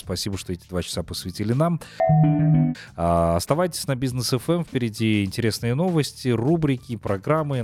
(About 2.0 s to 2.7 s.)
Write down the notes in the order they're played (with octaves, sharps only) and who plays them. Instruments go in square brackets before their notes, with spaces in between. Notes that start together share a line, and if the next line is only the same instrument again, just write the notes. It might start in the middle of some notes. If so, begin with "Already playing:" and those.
Already playing: [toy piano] E5 F#5
[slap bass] D#3
D4
D#3
B3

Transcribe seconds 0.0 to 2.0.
Спасибо, что эти два часа посвятили нам.